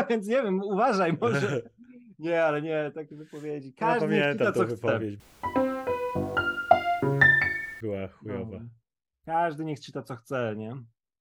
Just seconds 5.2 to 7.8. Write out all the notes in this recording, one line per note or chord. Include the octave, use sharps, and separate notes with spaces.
B5
C4
B4
G1
F6
F5
C#3
A6
C#7